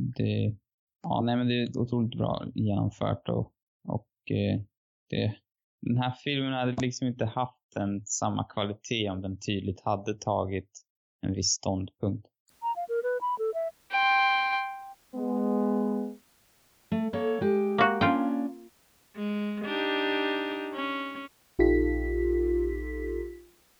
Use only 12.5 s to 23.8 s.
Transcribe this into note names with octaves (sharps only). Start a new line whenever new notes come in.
A#5
F5
A#4
B4
B5
A4
E5
G5 C6
G#3 B3
A3
A#3 A4 C#5
G#3 G4
A#3 F#4
A#3 C#4 D4 F4 G5
G#3
D4 D#4 G4
C#4
A#1 D#4 F4 G4 A4 B6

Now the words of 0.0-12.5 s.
det, ja, nej, men det är otroligt bra genomfört och, och eh, det, den här filmen hade liksom inte haft en samma kvalitet om den tydligt hade tagit en viss ståndpunkt.